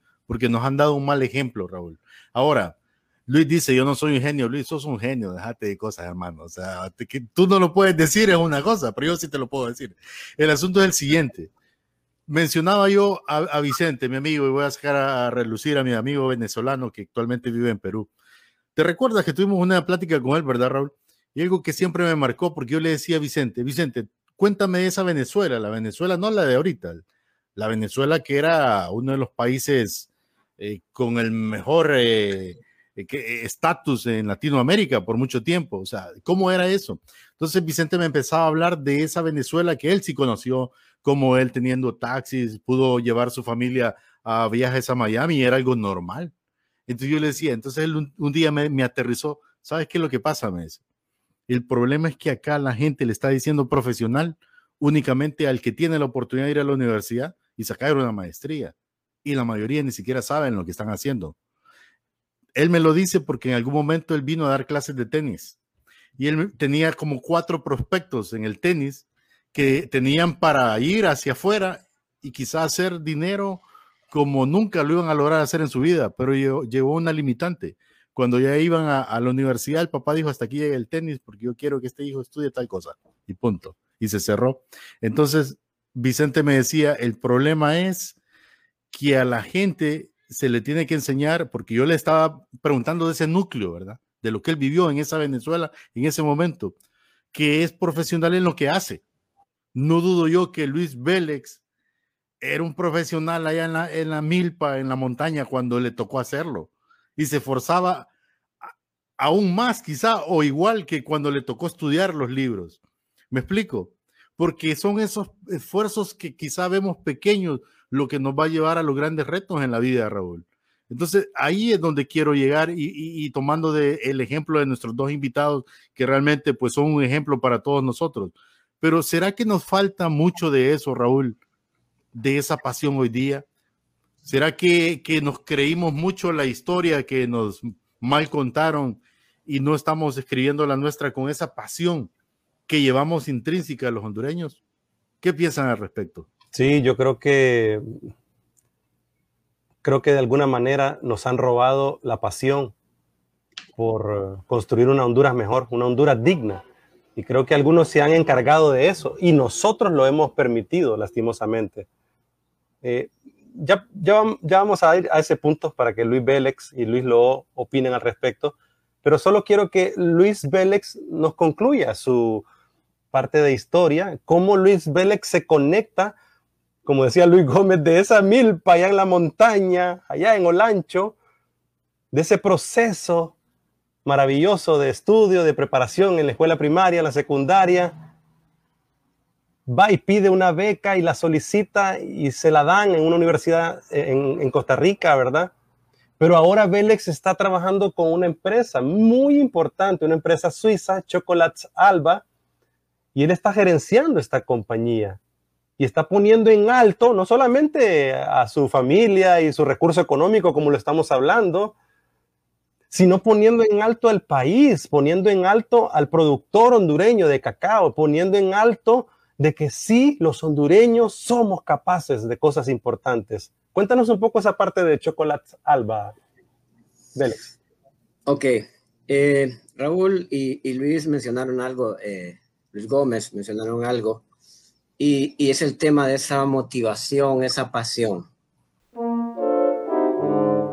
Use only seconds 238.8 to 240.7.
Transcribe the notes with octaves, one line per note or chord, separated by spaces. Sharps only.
A#3
D4 F4 A4 C5 C#5
C4 D#4 E4 F#4 G4
G#2 D3